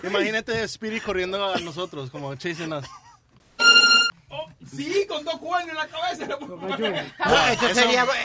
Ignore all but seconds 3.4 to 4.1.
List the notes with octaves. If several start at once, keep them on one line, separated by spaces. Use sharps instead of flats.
F6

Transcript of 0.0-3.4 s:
imagínate Spirit corriendo a nosotros, como chasing us.